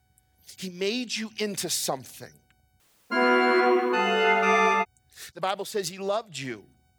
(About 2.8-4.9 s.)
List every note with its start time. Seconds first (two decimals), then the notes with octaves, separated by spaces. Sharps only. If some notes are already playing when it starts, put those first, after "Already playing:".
3.11 B3 E4 F#4 C6 F6
3.93 G3 A4 F5 A5 D#6 F#6
4.42 A5 D6 D#6